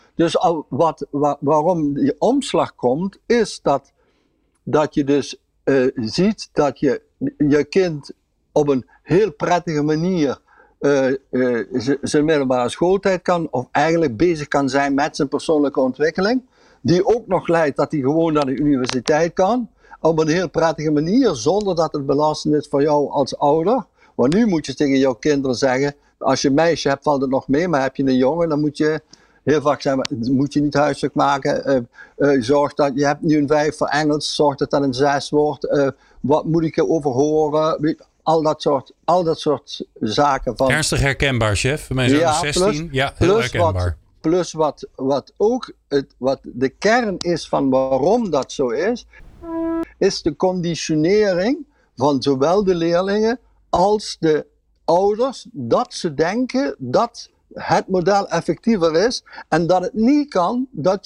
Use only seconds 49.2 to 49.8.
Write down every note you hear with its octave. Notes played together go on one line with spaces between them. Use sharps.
E4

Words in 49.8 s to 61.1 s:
is de conditionering van zowel de leerlingen als de ouders dat ze denken dat het model effectiever is en dat het niet kan dat